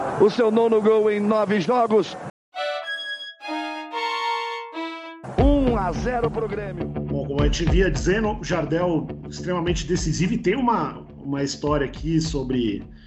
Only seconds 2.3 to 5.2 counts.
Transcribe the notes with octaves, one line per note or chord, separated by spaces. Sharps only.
D5 E5 F#5
G#6
D#4 F5 G#5
A#4 A5 A#5 C6 C#6
E4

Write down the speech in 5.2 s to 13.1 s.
1 a 0 para o Grêmio. Bom, como a gente via dizendo, Jardel extremamente decisivo e tem uma, uma história aqui sobre,